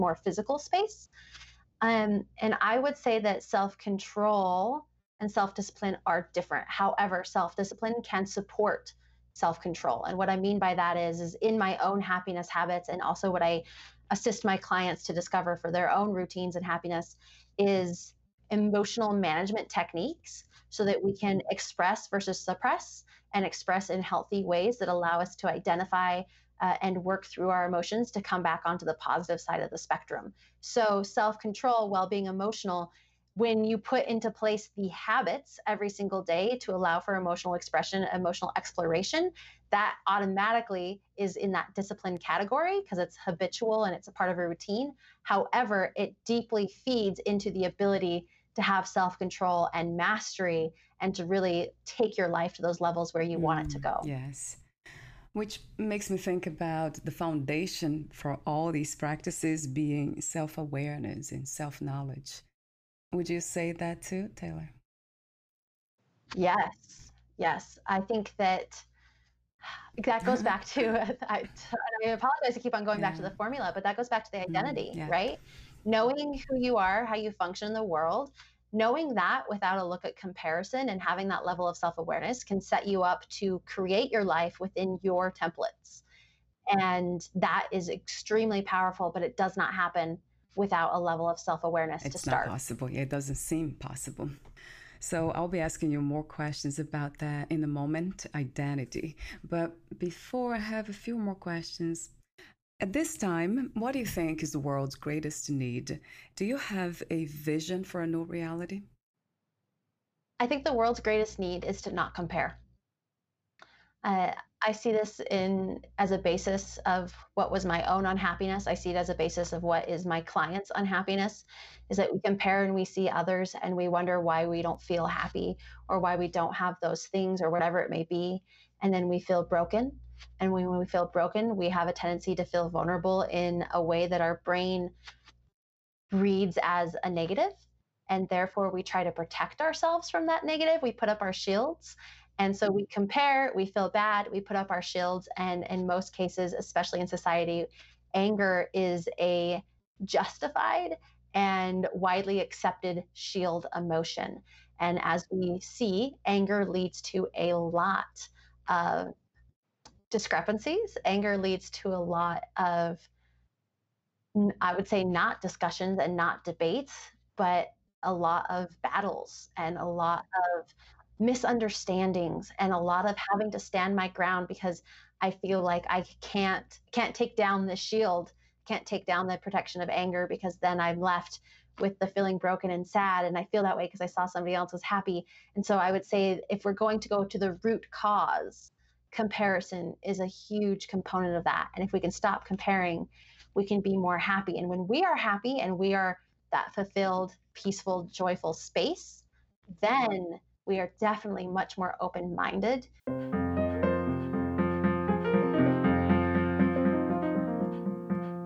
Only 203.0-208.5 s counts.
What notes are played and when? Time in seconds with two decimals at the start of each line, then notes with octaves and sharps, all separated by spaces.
203.07 C3 C5
203.32 F2
203.57 F3 D#5
203.74 A#4
203.83 F3 C5
204.07 C3
204.33 F2
204.58 F3
204.84 F3
205.08 F3 G#4
205.24 A#4
205.33 F3
205.42 C4
205.53 C3 D#4
205.66 C4
205.84 F2
206.09 F3
206.35 F3
206.59 F3 C4
206.76 C4
206.85 F3
206.92 D#4
207.10 F3 F4
207.22 D#4
207.35 F3 C4
207.47 A#3
207.60 F3
207.86 F3
208.10 F3